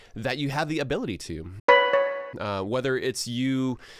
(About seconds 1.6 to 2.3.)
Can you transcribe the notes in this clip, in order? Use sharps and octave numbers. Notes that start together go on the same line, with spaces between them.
B4 C#5 B5
C#5